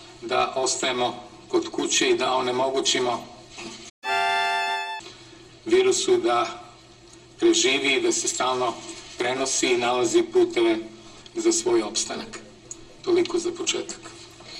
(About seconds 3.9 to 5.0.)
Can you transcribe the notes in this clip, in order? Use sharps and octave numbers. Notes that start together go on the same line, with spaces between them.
G4 F5 A5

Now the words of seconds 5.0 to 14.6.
virusu da preživi i da se stalno prenosi i nalazi puteve za svoj opstanak. Toliko za početak.